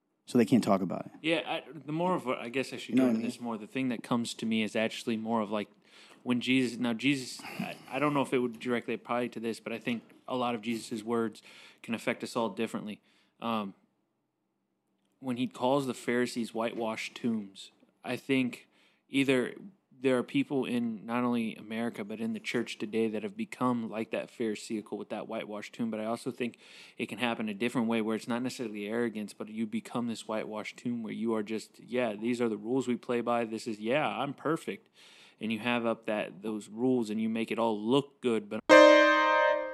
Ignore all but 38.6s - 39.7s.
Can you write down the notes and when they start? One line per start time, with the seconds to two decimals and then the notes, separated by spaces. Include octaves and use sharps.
38.69 D#4 C5 D5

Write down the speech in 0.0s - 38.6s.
so they can't talk about it. Yeah, I, the more of what I guess I should know go what I into this more. The thing that comes to me is actually more of like when Jesus. Now Jesus, I, I don't know if it would directly apply to this, but I think a lot of Jesus' words can affect us all differently. Um, when he calls the Pharisees whitewashed tombs, I think either there are people in not only America but in the church today that have become like that Pharisaical with that whitewashed tomb. But I also think it can happen a different way where it's not necessarily arrogance, but you become this whitewashed tomb where you are just, yeah, these are the rules we play by. This is, yeah, I'm perfect. And you have up that those rules and you make it all look good, but